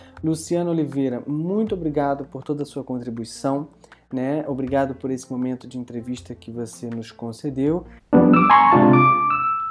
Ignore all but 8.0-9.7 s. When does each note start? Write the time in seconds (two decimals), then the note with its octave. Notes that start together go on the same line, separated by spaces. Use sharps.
8.13 F3 G3 B3 D4
8.33 D6 E6
8.50 G#5 A#5 C6 C#6
8.72 C3 G#3 D4 F4 A5
8.93 D6
9.30 E6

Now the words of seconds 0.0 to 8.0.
Luciano Oliveira, muito obrigado por toda a sua contribuição. Né? Obrigado por esse momento de entrevista que você nos concedeu.